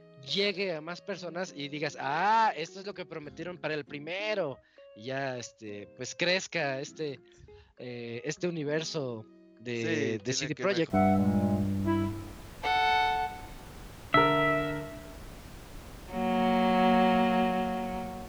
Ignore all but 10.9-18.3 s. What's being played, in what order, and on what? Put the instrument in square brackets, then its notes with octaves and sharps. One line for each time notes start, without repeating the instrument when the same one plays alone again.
[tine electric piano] G2 [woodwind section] E5 F#5
[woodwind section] A#2 G#3
E4
[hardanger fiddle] A4 F#5
[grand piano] D3 A#4 [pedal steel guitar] E5
[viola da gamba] F#3 A#3